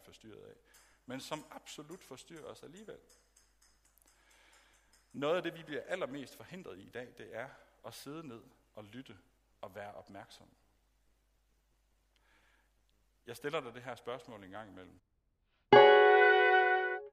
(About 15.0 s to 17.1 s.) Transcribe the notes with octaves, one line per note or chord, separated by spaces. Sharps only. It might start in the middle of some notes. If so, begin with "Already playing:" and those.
F#4 G#4 B4 C#5 F#5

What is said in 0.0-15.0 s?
forstyrret af, men som absolut forstyrrer os alligevel. Noget af det, vi bliver allermest forhindret i i dag, det er at sidde ned og lytte at være opmærksom. Jeg stiller dig det her spørgsmål en gang imellem.